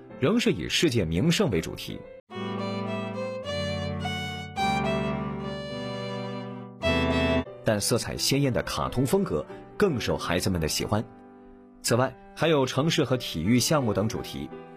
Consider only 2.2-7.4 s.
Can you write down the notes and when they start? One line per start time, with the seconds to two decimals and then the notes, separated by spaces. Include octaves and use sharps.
2.31 A2 G3 B3 F#4
2.59 D5
2.87 E5
3.15 C5
3.44 F#2 D3 F#3 A3 D5
4.01 F#5
4.56 D2 C3 G3 G5
4.85 E5
5.41 D5
5.69 B2 G3 B3
6.82 E2 C3 E3 A3 E5
7.11 E5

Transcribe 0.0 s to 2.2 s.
仍是以世界名胜为主题，